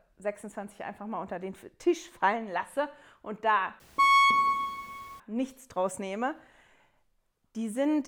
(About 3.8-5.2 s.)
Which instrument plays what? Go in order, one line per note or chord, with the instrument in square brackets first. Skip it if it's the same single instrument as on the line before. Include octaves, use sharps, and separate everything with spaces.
[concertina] C#6